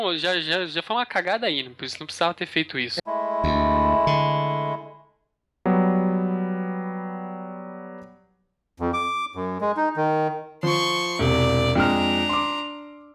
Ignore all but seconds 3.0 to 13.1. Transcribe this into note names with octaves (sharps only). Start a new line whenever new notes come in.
G#3 A3 E4
D2
D3
F#3 G3 B3
F2
D6
F#2
G#3
D#4
D#3
F3 C6 C#6
E1 C3 D5
F2 G#3 D4 A#5 F6
C6 D6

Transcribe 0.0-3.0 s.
Já, já, já foi uma cagada aí, não precis- não precisava ter feito isso.